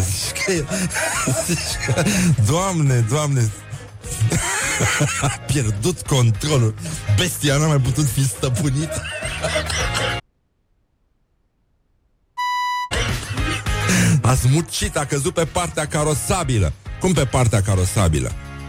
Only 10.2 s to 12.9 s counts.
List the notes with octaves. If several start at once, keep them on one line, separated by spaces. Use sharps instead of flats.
B5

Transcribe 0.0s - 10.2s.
Zici că, e- zici că... Doamne, doamne, a pierdut controlul. Bestia n-a mai putut fi stăpânit.